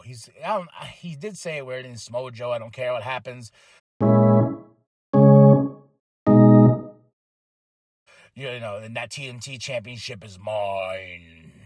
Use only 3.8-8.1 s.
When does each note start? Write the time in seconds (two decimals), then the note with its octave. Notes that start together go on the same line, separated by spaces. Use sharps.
4.01 A#2 G#3 C#4 E4
5.14 C#3 G#3 C#4
6.27 B2 G#3 D#4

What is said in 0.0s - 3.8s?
He's, I he did say it weird in Smojo. I don't care what happens